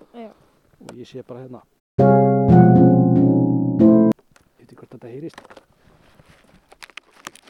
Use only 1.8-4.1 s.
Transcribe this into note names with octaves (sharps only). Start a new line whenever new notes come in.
C3 G3 C4 G#4 C#5 F5
B2 F3 G#3 F#5
C4 C#4 F4
C#4 D#4
A3 E4 C5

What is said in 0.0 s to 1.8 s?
Já. og ég sé bara hérna